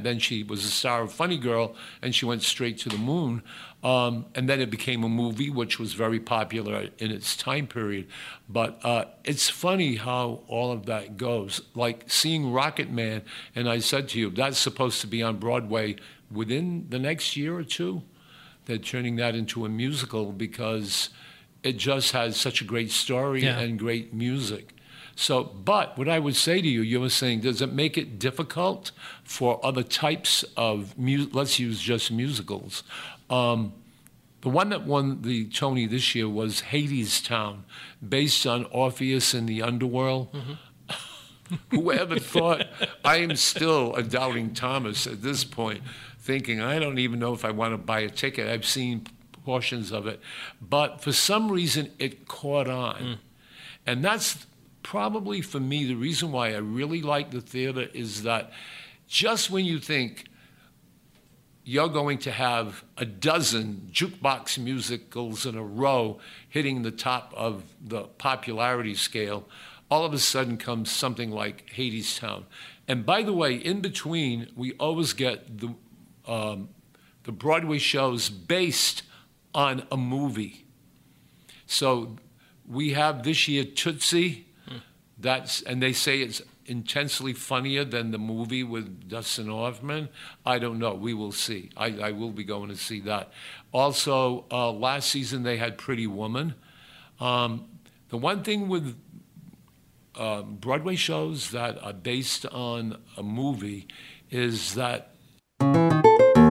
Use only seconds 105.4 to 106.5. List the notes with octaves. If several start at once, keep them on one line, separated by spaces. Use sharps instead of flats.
C#3
E3
D#3
A4
C5
D#2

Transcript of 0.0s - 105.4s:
Then she was a star of Funny Girl, and she went straight to the moon. Um, and then it became a movie, which was very popular in its time period. But uh, it's funny how all of that goes. Like seeing Rocketman, and I said to you, that's supposed to be on Broadway within the next year or two. they're turning that into a musical because it just has such a great story Yeah. and great music. So, but what I would say to you, you were saying, does it make it difficult for other types of music? let's use just musicals? Um, the one that won the Tony this year was Hadestown, based on Orpheus in the underworld. Whoever thought I am still a doubting Thomas at this point, thinking I don't even know if I want to buy a ticket. I've seen portions of it, but for some reason it caught on, and that's probably for me the reason why I really like the theater is that just when you think you're going to have a dozen jukebox musicals in a row hitting the top of the popularity scale, all of a sudden comes something like Hadestown. And by the way, in between, we always get the, um, the Broadway shows based on a movie. So we have this year Tootsie. That's and they say it's intensely funnier than the movie with Dustin Hoffman. I don't know. We will see. I, I will be going to see that. Also, uh, last season they had Pretty Woman. Um, the one thing with um, Broadway shows that are based on a movie is that